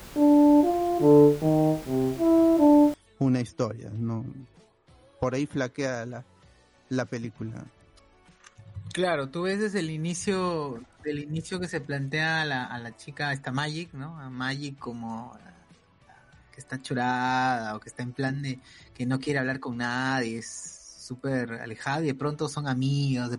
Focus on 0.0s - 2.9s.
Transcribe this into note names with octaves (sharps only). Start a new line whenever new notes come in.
D4
F4
D3
D#3
C3
E4
D4